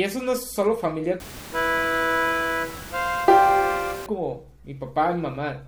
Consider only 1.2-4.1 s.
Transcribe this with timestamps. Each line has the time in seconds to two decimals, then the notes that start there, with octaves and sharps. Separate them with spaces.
1.54 E4 B4
2.93 C5 F5
3.28 F4 G4 C5 D5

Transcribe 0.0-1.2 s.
y eso no es solo familia